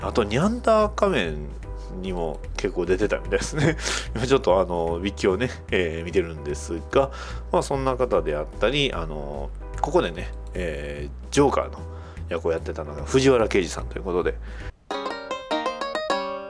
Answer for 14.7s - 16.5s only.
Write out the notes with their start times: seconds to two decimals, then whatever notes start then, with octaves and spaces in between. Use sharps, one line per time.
14.91 G3 C#4 G#4
15.06 C5
15.10 A#4
15.31 C5
15.51 D#3 A#3 D#4 A#4
15.66 C5
15.81 C#5
15.95 D#5
16.10 G3 C#4 C#5